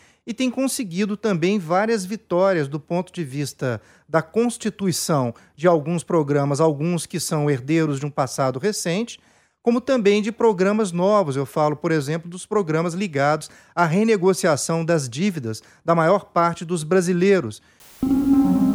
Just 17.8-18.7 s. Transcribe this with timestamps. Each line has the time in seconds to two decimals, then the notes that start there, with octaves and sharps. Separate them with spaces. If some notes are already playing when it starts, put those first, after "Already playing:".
18.03 C4
18.10 C#4
18.33 C4
18.44 F#3
18.55 G#3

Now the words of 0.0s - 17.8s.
e tem conseguido também várias vitórias do ponto de vista da constituição de alguns programas, alguns que são herdeiros de um passado recente, como também de programas novos. Eu falo, por exemplo, dos programas ligados à renegociação das dívidas da maior parte dos brasileiros